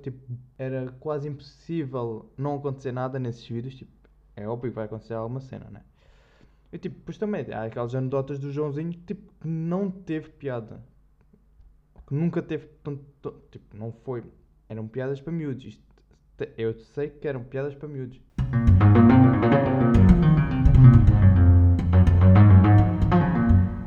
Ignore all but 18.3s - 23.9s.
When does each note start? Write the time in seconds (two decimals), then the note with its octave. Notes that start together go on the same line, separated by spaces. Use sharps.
18.38 C#3
18.53 A#2
18.67 F#2
18.80 G#2
18.95 A#2
19.09 C3
19.23 A#2
19.33 G#2
19.42 A#2
19.52 C#3
19.65 C3
19.80 A#2
19.94 F#2
20.09 F3
20.22 D#3
20.37 C#3
20.51 C3
20.65 C#3
20.74 C3
20.84 A#2
20.93 G#2
21.07 G#2
21.22 F#2
21.36 F2
21.79 F2
21.93 F#2
22.07 F2
22.21 F#2
22.35 G#2
22.50 F#2
22.64 G#2
22.78 F3
23.02 D#3
23.11 F3
23.21 C#3
23.35 A#2
23.49 F#2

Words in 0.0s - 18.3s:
Tipo, era quase impossível não acontecer nada nesses vídeos. Tipo, é óbvio que vai acontecer alguma cena, né? E tipo, depois também há aquelas anedotas do Joãozinho que tipo, que não teve piada. Que nunca teve tanto. Tipo, não foi. Eram piadas para miúdos. Isto, eu sei que eram piadas para miúdos.